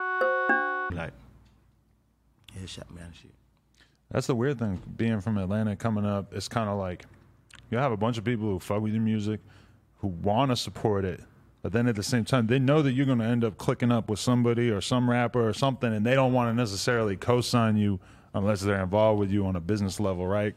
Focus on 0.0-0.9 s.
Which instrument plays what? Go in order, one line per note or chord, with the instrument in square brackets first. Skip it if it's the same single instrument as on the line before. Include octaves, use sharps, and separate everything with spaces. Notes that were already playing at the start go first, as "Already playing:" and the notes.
Already playing: [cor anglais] F#4
[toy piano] C5
D4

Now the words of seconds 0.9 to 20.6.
me? Like, they'll shot me out and shit. That's the weird thing. Being from Atlanta, coming up, it's kind of like you have a bunch of people who fuck with your music, who want to support it, but then at the same time, they know that you're going to end up clicking up with somebody or some rapper or something, and they don't want to necessarily co-sign you unless they're involved with you on a business level, right?